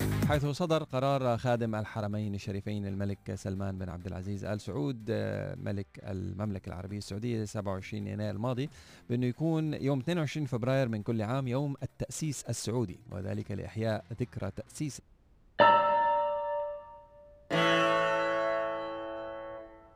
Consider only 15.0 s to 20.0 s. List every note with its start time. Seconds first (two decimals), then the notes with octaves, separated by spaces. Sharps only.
15.60 D5 A#5 E6
17.51 A2 E3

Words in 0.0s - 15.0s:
حيث صدر قرار خادم الحرمين الشريفين الملك سلمان بن عبد العزيز آل سعود ملك المملكة العربية السعودية 27 يناير الماضي بأنه يكون يوم 22 فبراير من كل عام يوم التأسيس السعودي وذلك لإحياء ذكرى تأسيس